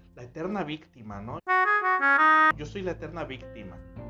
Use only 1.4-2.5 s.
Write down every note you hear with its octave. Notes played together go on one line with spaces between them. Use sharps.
F#4
G#4
F#4
C#4
D#4